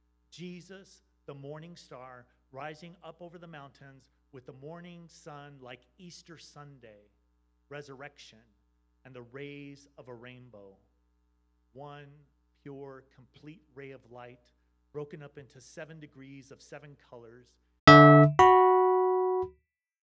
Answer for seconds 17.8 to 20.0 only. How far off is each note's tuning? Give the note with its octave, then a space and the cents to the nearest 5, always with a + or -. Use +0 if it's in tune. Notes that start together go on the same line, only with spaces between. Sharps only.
D3 +0 E5 -25
F#4 +0 B5 -15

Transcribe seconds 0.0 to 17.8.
Jesus, the morning star, rising up over the mountains with the morning sun like Easter Sunday, resurrection, and the rays of a rainbow. One pure, complete ray of light, broken up into seven degrees of seven colors,